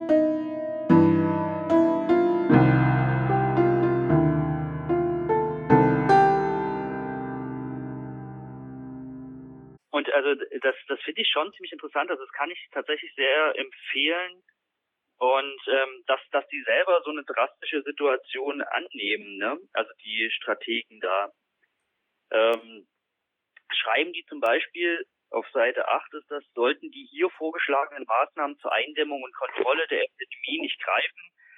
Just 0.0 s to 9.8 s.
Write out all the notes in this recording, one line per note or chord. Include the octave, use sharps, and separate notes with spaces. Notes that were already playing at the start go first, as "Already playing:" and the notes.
Already playing: E4
D#4
G2 E3
E4
F4
C2 C3 D#3
G4
F4
F4
D#2 D3 E4
F4
A4
C2 C3 D#3 A4
G4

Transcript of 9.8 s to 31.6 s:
Und also das, das finde ich schon ziemlich interessant. Also das kann ich tatsächlich sehr empfehlen. Und ähm, dass, dass die selber so eine drastische Situation annehmen, ne? Also die Strategen da. Ähm, schreiben die zum Beispiel auf Seite 8 ist das, sollten die hier vorgeschlagenen Maßnahmen zur Eindämmung und Kontrolle der Epidemie nicht greifen,